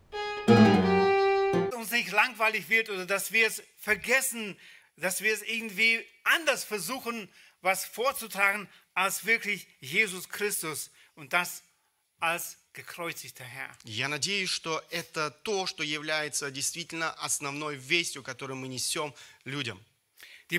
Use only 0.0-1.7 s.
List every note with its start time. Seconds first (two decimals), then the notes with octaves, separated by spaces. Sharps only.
0.13 G#4
0.48 A#2 A#3 G#4
0.56 A2 A3
0.65 G2 G3
0.74 F#2 F#3
0.83 G4
1.53 F3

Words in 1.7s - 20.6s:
uns nicht langweilig wird oder dass wir es vergessen, dass wir es irgendwie anders versuchen, was vorzutragen, als wirklich Jesus Christus und das als gekreuzigter Herr. Я надеюсь, что это то, что является действительно основной вестью, которую мы несем людям. Die